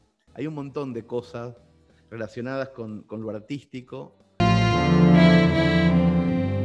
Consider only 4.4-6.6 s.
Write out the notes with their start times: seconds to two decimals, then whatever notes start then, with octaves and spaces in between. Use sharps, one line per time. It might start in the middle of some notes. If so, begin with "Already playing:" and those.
Already playing: A1 A2 F3 F4
4.73 E2 D3 F3
5.13 E4
5.52 E2 D3 F3 E4
5.91 C4
6.30 G1 G2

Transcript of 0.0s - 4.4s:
Hay un montón de cosas relacionadas con, lo artístico